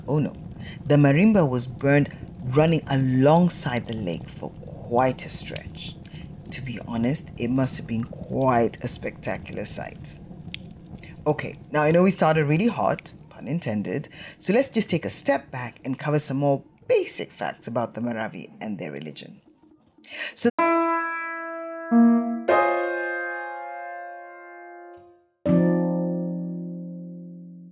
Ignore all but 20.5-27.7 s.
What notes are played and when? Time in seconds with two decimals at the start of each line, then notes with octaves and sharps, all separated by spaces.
20.59 E4
21.91 A#3
22.48 F4 C5 C#5 D#5 G#5 D#6
25.46 F3 C4 D#4 D5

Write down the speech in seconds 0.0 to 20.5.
Oh no. The marimba was burned running alongside the lake for quite a stretch. To be honest, it must have been quite a spectacular sight. Okay, now I know we started really hot, pun intended, so let's just take a step back and cover some more basic facts about the Maravi and their religion. So